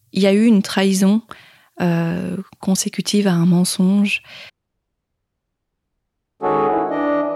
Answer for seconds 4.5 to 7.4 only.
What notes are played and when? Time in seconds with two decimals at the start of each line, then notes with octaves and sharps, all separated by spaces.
6.42 D#3 G#3 C#4 F#4 G#4 A4
6.71 E4
6.90 E3 D4 D#5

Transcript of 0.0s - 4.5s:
Il y a eu une trahison euh, consécutive à un mensonge